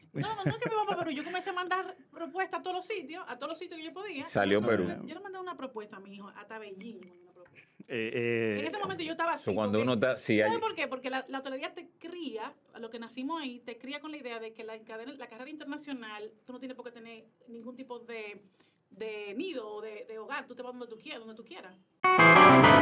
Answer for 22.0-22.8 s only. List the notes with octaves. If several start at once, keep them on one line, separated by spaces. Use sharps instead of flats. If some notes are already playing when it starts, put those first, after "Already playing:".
F#4
E3 G#4 C5
F#3 C#4 D4 E4 G4
C3 C4 E4
D2 G2 A3 D#4 B4 B5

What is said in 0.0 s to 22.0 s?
No, no, no es que me vamos para Perú. Yo comencé a mandar propuestas a todos los sitios, a todos los sitios que yo podía. Salió Yo- Perú. Yo le mandé una propuesta a mi hijo, una propuesta. Eh, eh, En ese momento yo estaba así. Cuando porque- uno está- sí, ¿Sabes hay- por qué? Porque la, la hotelería te cría, a lo que nacimos ahí, te cría con la idea de que la, cadena- la carrera internacional, tú no tienes por qué tener ningún tipo de, de nido o de, de hogar, tú te vas donde tú quieras, donde tú quieras.